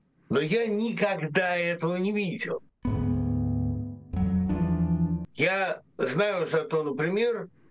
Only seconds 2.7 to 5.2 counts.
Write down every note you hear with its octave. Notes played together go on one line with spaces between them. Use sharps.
D2 G#2 B3
F2 F#3
E2 E3 F3 D4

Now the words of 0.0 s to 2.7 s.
но я никогда этого не видел.